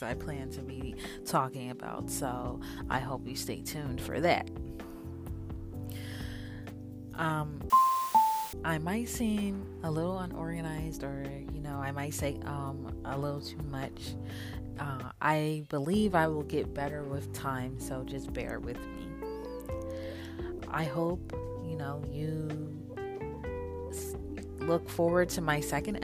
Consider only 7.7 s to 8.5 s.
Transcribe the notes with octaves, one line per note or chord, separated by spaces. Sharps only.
C6
A5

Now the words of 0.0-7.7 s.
I plan to be talking about, so I hope you stay tuned for that. Um,